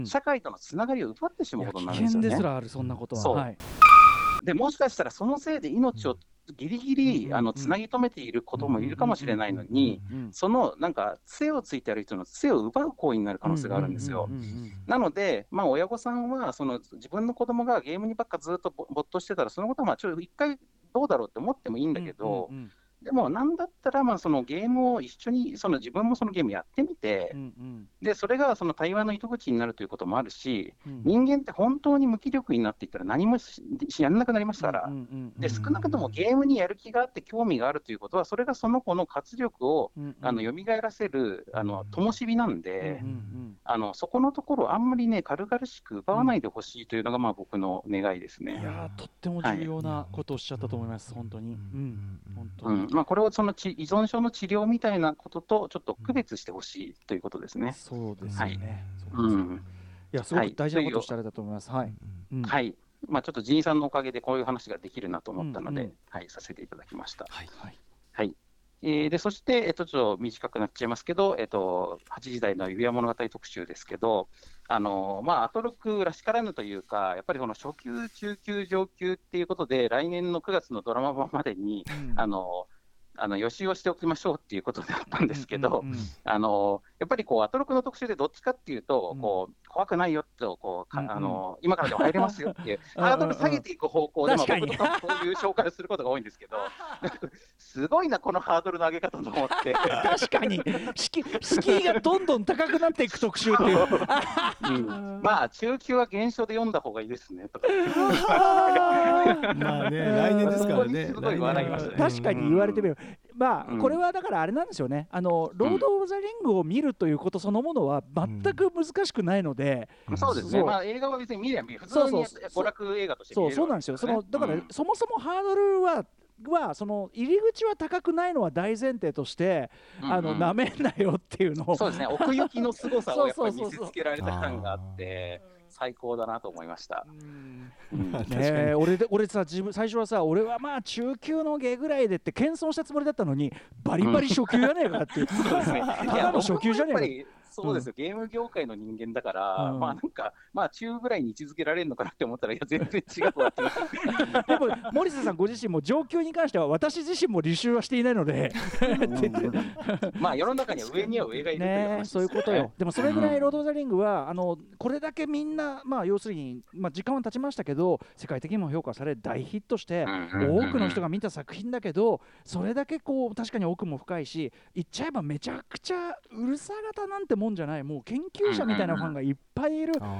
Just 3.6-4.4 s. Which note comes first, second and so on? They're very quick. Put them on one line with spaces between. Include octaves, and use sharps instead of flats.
D#6 D7 D6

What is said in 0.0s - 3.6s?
社会とのつながりを奪ってしまうことになるん危ですよね。